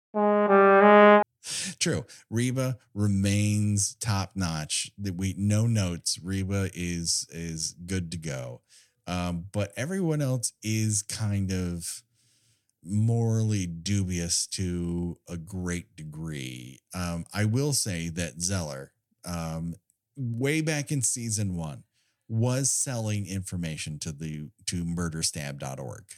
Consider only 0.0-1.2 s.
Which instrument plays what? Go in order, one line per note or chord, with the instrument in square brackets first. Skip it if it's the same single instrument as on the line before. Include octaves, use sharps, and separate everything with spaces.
[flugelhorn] G#3
G3
G#3